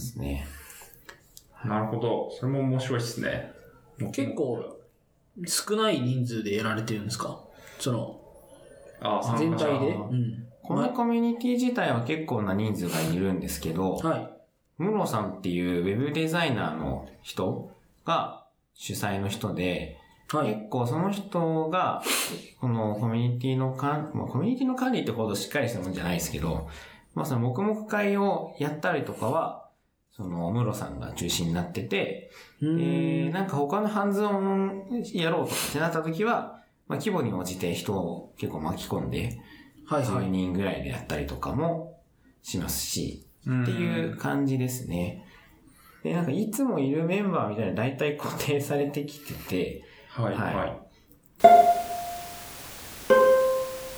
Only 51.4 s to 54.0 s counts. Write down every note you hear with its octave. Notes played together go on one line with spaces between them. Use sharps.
F5
C5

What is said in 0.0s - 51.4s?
すね。なるほど。それも面白いですね。結構、少ない人数でやられてるんですか？その、ああ、全体で？うん。このコミュニティ自体は結構な人数がいるんですけど、はい。ムロさんっていうウェブデザイナーの人が主催の人で、はい。結構その人が、このコミュニティの管、まあ、コミュニティの管理ってほどしっかりしたもんじゃないですけど、まあその黙々会をやったりとかは、その、ムロさんが中心になってて、で、ん。なんか他のハンズオンやろうとかってなった時は、まあ規模に応じて人を結構巻き込んで、10はいはい。人ぐらいでやったりとかもしますし、うんっていう感じですね。で、なんかいつもいるメンバーみたいな大体固定されてきてて、はい、はいはい。